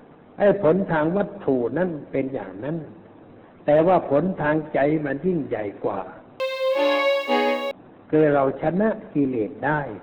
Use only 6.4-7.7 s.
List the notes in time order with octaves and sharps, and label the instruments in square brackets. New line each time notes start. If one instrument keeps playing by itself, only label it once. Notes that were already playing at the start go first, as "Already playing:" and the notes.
Already playing: [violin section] C5
D4 F4 G#4 C#5
B3 D#4 G#4 C#5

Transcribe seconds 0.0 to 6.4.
ไอ้ผลทางวัตถุนั่นเป็นอย่างนั้นแต่ว่าผลทางใจมันยิ่งใหญ่กว่า